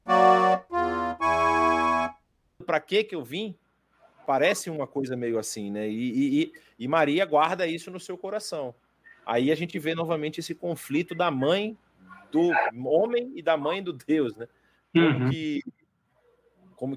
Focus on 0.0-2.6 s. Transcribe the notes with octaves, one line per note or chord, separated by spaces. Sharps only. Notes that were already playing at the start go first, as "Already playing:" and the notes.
F#3 A#3 F#4 D5
E2 F4
E2 E4 G#5 C#6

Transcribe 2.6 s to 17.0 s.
para que que eu vim? Parece uma coisa meio assim, né? E, e, e, Maria guarda isso no seu coração. Aí a gente vê novamente esse conflito da mãe do homem e da mãe do Deus, né? Como uhum. que como